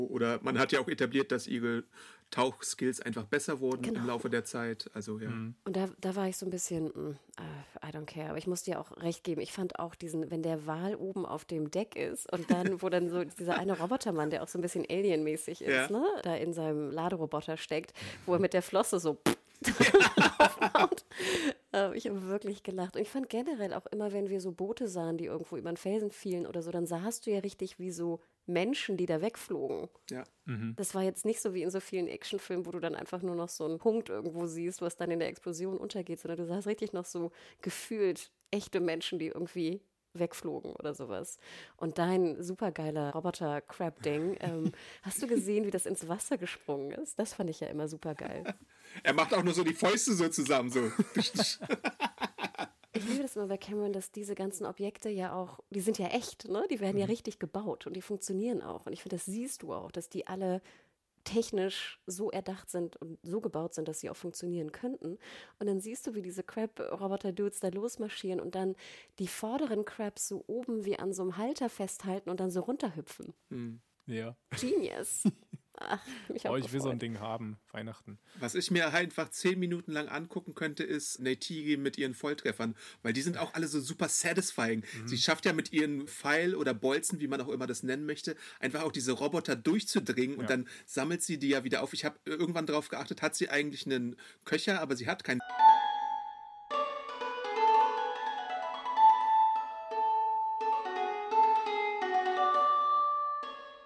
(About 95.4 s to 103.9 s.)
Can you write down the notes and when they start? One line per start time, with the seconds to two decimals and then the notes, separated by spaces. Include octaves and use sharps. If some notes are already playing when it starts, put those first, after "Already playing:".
Already playing: F#5
95.49 B5
95.59 A5
95.68 G#5
96.71 D5
96.74 C#5
97.09 B4
97.21 B4
97.44 G#4
97.56 A4
97.67 A4
97.74 C#5
97.80 B4
97.97 G#5
98.15 A5
98.26 G#5
98.38 F#5
98.49 E5
98.62 B5
98.74 C#6
98.85 B5
98.97 A5
99.09 B5
99.21 A5
99.56 E5
99.91 A4
100.61 A4
100.72 C#5
100.85 F#4
100.96 G#4
101.31 A4
101.43 A4
101.55 A4
101.66 G#4
102.02 F#4
102.14 F#4
102.26 F#4
102.37 D5
102.54 D5
103.43 C#5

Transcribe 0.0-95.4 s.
Oder man hat ja auch etabliert, dass ihre Tauchskills einfach besser wurden genau. im Laufe der Zeit. Also ja. Mhm. Und da, da war ich so ein bisschen, uh, I don't care. Aber ich muss dir auch recht geben. Ich fand auch diesen, wenn der Wal oben auf dem Deck ist und dann, wo dann so dieser eine Robotermann, der auch so ein bisschen alienmäßig ist, ja. ne, da in seinem Laderoboter steckt, wo er mit der Flosse so aufbaut. Ähm, ich habe wirklich gelacht. Und ich fand generell auch immer, wenn wir so Boote sahen, die irgendwo über den Felsen fielen oder so, dann sahst du ja richtig wie so Menschen, die da wegflogen. Ja. Mhm. Das war jetzt nicht so wie in so vielen Actionfilmen, wo du dann einfach nur noch so einen Punkt irgendwo siehst, was dann in der Explosion untergeht, sondern du sahst richtig noch so gefühlt echte Menschen, die irgendwie wegflogen oder sowas. Und dein supergeiler Roboter-Crab-Ding, ähm, hast du gesehen, wie das ins Wasser gesprungen ist? Das fand ich ja immer supergeil. er macht auch nur so die Fäuste so zusammen, so. Ich liebe das immer bei Cameron, dass diese ganzen Objekte ja auch, die sind ja echt, ne? Die werden ja mhm. richtig gebaut und die funktionieren auch. Und ich finde, das siehst du auch, dass die alle technisch so erdacht sind und so gebaut sind, dass sie auch funktionieren könnten. Und dann siehst du, wie diese Crab-Roboter-Dudes da losmarschieren und dann die vorderen Crabs so oben wie an so einem Halter festhalten und dann so runterhüpfen. Hm. Ja. Genius. Ach, ich, oh, ich will so ein Ding haben, Weihnachten. Was ich mir einfach zehn Minuten lang angucken könnte, ist Neytiri mit ihren Volltreffern, weil die sind auch alle so super satisfying. Mhm. Sie schafft ja mit ihren Pfeil oder Bolzen, wie man auch immer das nennen möchte, einfach auch diese Roboter durchzudringen und ja. dann sammelt sie die ja wieder auf. Ich habe irgendwann darauf geachtet, hat sie eigentlich einen Köcher, aber sie hat keinen.